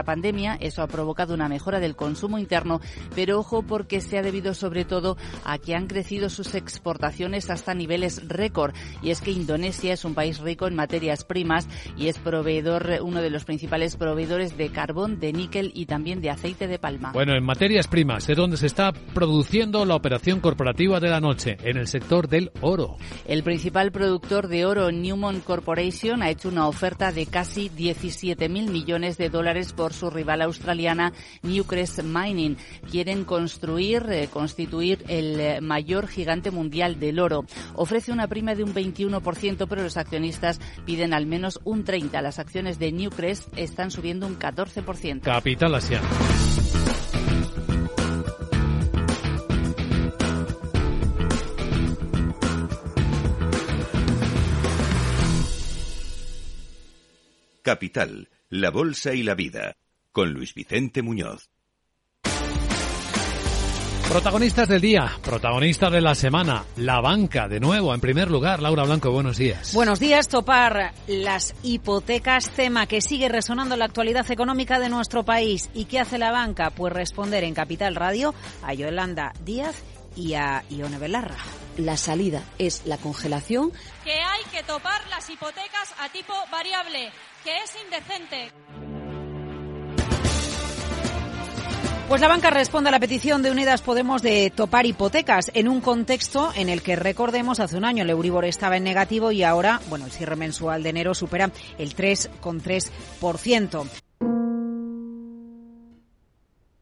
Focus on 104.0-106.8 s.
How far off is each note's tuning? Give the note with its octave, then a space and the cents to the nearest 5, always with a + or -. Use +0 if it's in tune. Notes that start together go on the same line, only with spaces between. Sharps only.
A#3 +0 B4 +0